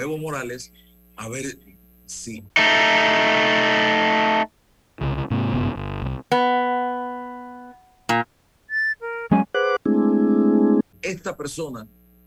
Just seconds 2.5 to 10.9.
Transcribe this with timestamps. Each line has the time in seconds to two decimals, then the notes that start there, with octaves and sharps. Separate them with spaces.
2.57 A3 D#4
5.01 C2 C#3
5.30 G#2 C3 A#3
5.53 G1 F#2 C3 B3
5.75 G1
6.02 C2
6.32 B3
8.09 A#2
8.70 A6
9.01 A#4
9.31 F#3 G#3 C#4 G#5
9.54 G#4 B4 C5 F#5 D6 F#6
9.86 G#3 A3 C4 D4 E4 G#4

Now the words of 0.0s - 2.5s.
Evo Morales, a ver si